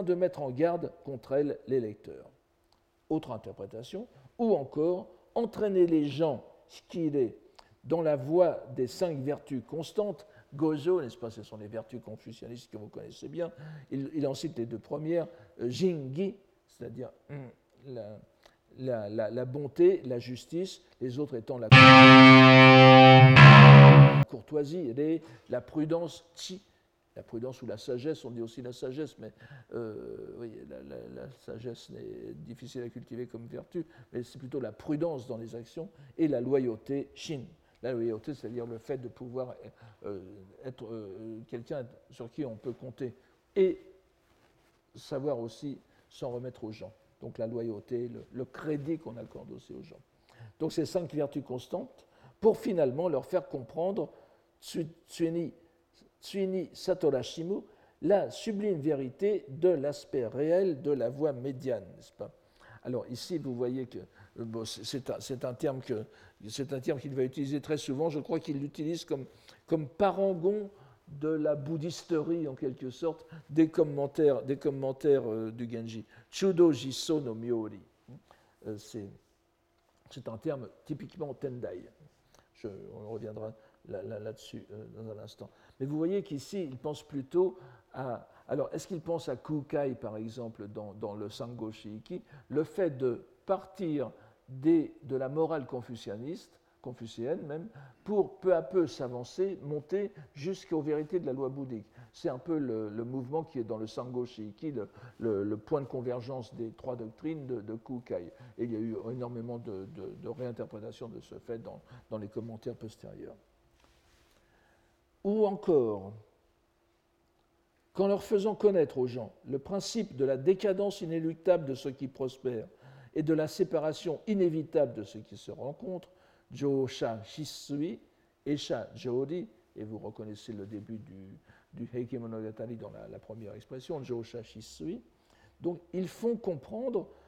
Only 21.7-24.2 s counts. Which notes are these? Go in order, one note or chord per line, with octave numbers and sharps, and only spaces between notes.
C3
C#2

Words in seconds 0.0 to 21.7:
de mettre en garde contre elle les lecteurs. Autre interprétation, ou encore entraîner les gens, est dans la voie des cinq vertus constantes, Gozo, n'est-ce pas, ce sont les vertus confucianistes que vous connaissez bien, il, en cite les deux premières, euh, Jingi, c'est-à-dire hum, la, bonté, la justice, les autres étant la